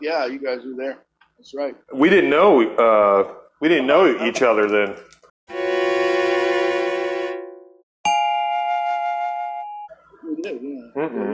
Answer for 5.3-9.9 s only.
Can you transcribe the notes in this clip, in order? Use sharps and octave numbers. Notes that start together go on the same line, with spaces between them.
F4 F#4 B4 C#5 G5
F5 G#5 D7 F7